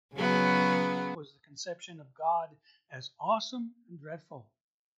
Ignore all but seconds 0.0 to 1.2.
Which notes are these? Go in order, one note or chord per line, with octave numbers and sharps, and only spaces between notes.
C#3 F#3 B3